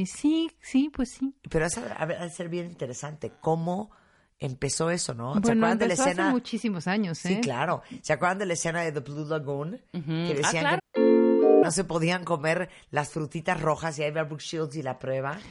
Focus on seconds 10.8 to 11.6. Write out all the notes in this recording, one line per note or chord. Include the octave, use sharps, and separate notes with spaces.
A#3 C#4 F4 A4 C5
D4 G4 A#4 D#5 F#5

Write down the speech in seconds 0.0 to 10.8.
Sí, sí, pues sí. Pero eso de ser bien interesante. ¿Cómo empezó eso, no? ¿Se Bueno, acuerdan de la escena? hace muchísimos años, ¿eh? Sí, claro. ¿Se acuerdan de la escena de The Blue Lagoon? Que decían Ah, que claro.